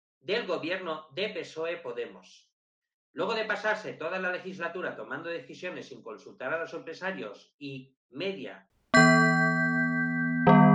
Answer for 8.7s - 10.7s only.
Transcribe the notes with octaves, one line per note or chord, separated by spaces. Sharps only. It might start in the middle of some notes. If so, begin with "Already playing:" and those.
E3 B3 G6 B6
D#3 G3 B3